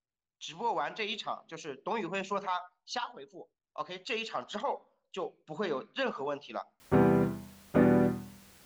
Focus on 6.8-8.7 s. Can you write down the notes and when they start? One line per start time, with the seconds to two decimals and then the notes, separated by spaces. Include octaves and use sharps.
6.92 E2 C3 G3 B3
7.74 E2 B2 G3 B3 D4